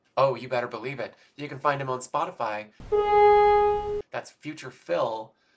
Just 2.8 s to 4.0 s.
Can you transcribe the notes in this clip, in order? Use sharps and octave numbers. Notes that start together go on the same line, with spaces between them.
G#4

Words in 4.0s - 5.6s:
That's Future Phil,